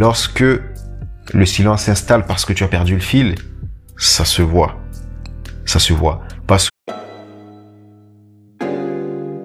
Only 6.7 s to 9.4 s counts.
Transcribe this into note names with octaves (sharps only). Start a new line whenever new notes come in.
G#2 E5
D3 G3 B3 C#4 F4 G#4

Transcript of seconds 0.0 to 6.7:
lorsque le silence s'installe parce que tu as perdu le fil, ça se voit. Ça se voit. Parce